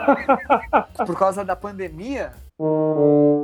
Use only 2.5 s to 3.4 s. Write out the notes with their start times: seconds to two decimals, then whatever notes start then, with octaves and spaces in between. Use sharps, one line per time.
2.60 D#3
2.96 D3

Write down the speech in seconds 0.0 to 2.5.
Por causa da pandemia,